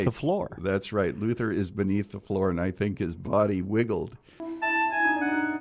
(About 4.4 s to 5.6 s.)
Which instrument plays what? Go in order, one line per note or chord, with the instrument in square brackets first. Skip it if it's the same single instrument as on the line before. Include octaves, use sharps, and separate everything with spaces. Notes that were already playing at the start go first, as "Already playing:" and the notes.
Already playing: [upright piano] E4
[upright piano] E4 [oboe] A5
[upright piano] E4 [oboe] G#5
[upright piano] D#4
D4
[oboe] F#5
[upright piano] D#4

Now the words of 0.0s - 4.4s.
the floor. That's right. Luther is beneath the floor, and I think his body wiggled.